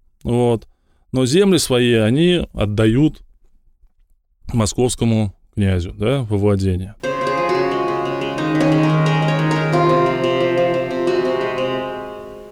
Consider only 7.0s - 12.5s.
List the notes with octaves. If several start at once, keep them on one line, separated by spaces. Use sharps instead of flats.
C#3 C5
C#3
G#4
F3
F#4
C#3
G#3
C#3
C#3
G#3
D#3 D#4
D#3
C#4
G#3
A#4
D#3
G#3 A#4
G#3
C#5
D#3
D#3 A#4
C3 F4
C3
F3
C3
F3
F3
F3
C3
G#3 F#4
C3
G#3
C3